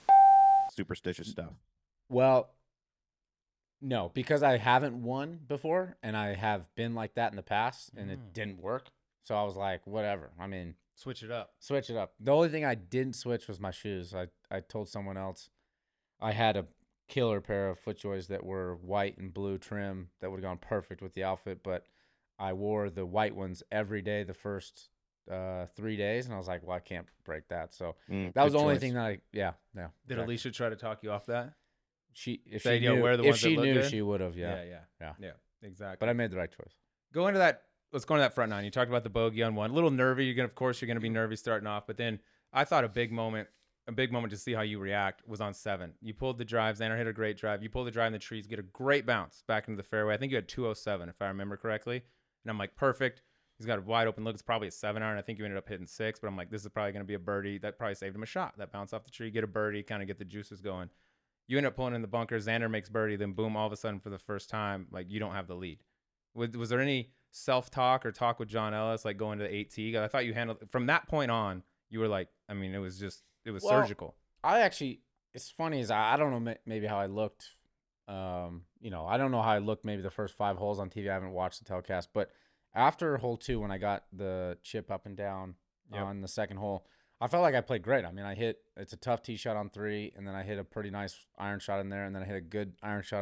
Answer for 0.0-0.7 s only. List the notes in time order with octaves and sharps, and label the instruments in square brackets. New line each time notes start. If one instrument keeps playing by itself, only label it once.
[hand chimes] G5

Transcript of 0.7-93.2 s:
superstitious stuff? Well, no, because I haven't won before and I have been like that in the past and Mm. it didn't work. So I was like, whatever. I mean, Switch it up. switch it up. The only thing I didn't switch was my shoes. I, I told someone else I had a killer pair of FootJoys that were white and blue trim that would have gone perfect with the outfit, but I wore the white ones every day the first uh, three days, and I was like, well, I can't break that. So Mm, that was the only choice. thing that I, yeah, yeah. Did exactly. Alicia try to talk you off that? She if Say, she yo, knew, wear the if ones that she knew, good? she would have. Yeah, Yeah. yeah, Yeah. yeah. Exactly. But I made the right choice. go into that. Let's go into that front nine. You talked about the bogey on one. A little nervy. You're gonna, of course, you're gonna be nervy starting off. But then I thought a big moment, a big moment to see how you react was on seven. You pulled the drive. Xander hit a great drive. You pulled the drive in the trees, get a great bounce back into the fairway. I think you had 207 if I remember correctly. And I'm like, perfect. He's got a wide open look. It's probably a seven iron. I think you ended up hitting six, but I'm like, this is probably gonna be a birdie. That probably saved him a shot. That bounce off the tree, get a birdie, kind of get the juices going. You end up pulling in the bunker. Xander makes birdie. Then boom, all of a sudden for the first time, like you don't have the lead. Was, was there any self talk or talk with John Ellis, like going to the eight tee? I thought you handled from that point on. You were like, I mean, it was just, it was Well, surgical. I actually, it's funny is I, I don't know maybe how I looked. Um, you know, I don't know how I looked maybe the first five holes on TV. I haven't watched the telecast, but after hole two, when I got the chip up and down Yep. on the second hole, I felt like I played great. I mean, I hit it's a tough tee shot on three, and then I hit a pretty nice iron shot in there, and then I hit a good iron shot